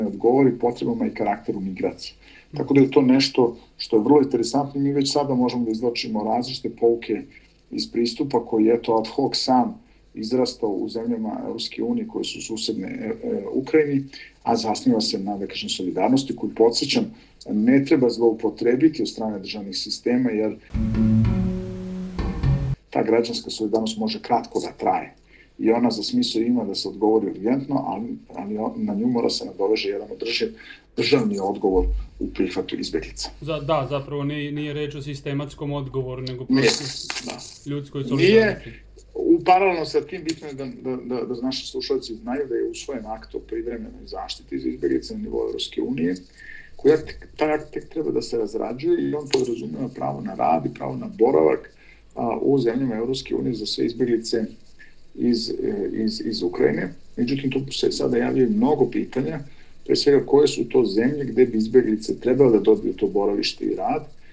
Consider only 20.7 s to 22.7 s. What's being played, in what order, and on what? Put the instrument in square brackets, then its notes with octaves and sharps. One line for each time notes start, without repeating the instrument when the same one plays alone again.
[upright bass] A2
A2
F#3
D#3
C#3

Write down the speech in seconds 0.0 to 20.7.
ne odgovori potrebama i karakteru migracije. Tako da je to nešto što je vrlo interesantno i mi već sada možemo da izločimo različite pouke iz pristupa koji je to ad hoc sam izrastao u zemljama Europske unije koje su susedne e, e, Ukrajini, a zasniva se na, da kažem, solidarnosti koju podsjećam ne treba zloupotrebiti od strane državnih sistema jer